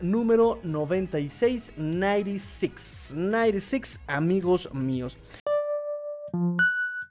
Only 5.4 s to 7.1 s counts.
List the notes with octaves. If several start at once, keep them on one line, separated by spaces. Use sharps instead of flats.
D5
F3
F#6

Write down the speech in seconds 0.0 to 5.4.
Número 96, 96. 96, amigos míos.